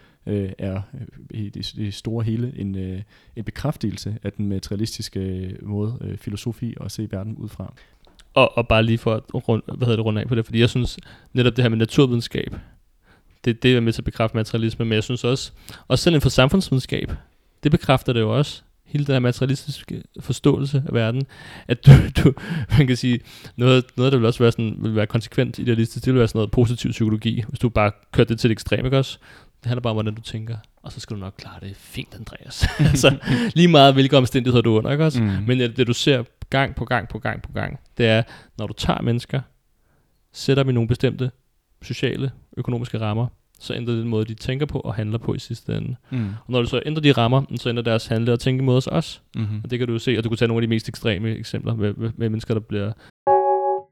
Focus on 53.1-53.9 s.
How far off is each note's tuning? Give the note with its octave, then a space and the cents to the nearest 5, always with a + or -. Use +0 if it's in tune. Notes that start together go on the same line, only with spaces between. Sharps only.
G4 -45 C#5 +5 G#5 +0